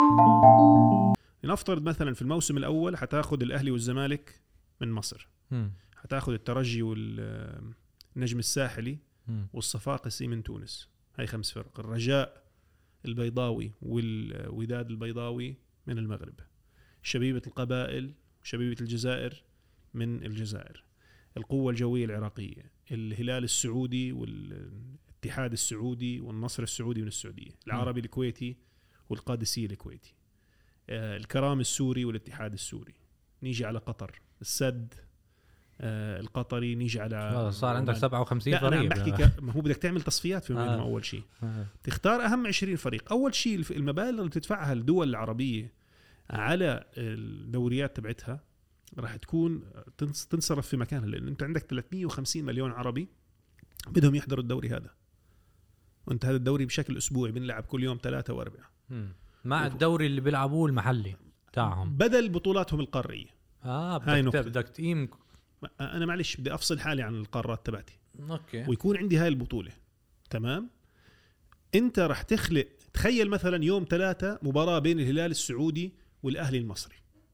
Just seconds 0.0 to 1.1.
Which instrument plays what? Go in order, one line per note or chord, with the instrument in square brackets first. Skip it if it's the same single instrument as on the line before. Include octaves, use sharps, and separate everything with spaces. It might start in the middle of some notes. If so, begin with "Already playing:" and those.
Already playing: [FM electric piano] D4 [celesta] A5 C6
[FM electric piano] A#2
[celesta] F5 A5
[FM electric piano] A3
[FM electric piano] A#2 [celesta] E5 G5
[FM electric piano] D4
A#2
G3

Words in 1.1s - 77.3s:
لنفترض مثلا في الموسم الأول حتاخذ الأهلي والزمالك من مصر مم. حتاخذ الترجي والنجم الساحلي. والصفاقسي من تونس هاي خمس فرق الرجاء البيضاوي والوداد البيضاوي من المغرب شبيبة القبائل وشبيبة الجزائر من الجزائر القوة الجوية العراقية الهلال السعودي والاتحاد السعودي والنصر السعودي من السعودية العربي الكويتي والقادسية الكويتي. آه، الكرام السوري والاتحاد السوري. نيجي على قطر السد القطري نيجي على آه، صار عندك عمان. 57 لا أنا عم فريق بحكي ك... ما هو بدك تعمل تصفيات في آه. آه. أول شيء آه. تختار أهم 20 فريق أول شيء المبالغ اللي بتدفعها الدول العربية على الدوريات تبعتها راح تكون تنص- تنصرف في مكانها لأن أنت عندك 350 مليون عربي بدهم يحضروا الدوري هذا وأنت هذا الدوري بشكل أسبوعي بنلعب كل يوم ثلاثة وأربعة مم. مع الدوري اللي بيلعبوه المحلي تاعهم بدل بطولاتهم القارية آه بدك. بدك تقيم أنا معلش بدي أفصل حالي عن القارات تبعتي. أوكي. ويكون عندي هاي البطولة. تمام؟ أنت رح تخلق تخيل مثلا يوم ثلاثة مباراة بين الهلال السعودي والأهلي المصري.